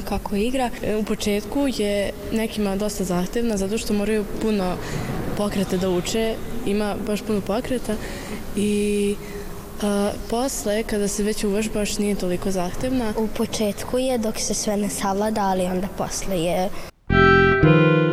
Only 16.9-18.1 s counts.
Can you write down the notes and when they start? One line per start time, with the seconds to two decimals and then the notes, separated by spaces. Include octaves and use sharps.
17.10 F1 G4 E5
17.63 D#3 F3 F4 B4